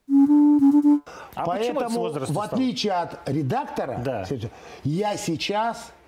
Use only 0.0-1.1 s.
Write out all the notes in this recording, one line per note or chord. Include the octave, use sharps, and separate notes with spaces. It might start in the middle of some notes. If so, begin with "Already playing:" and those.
C#4
D4
C#4
D4
D4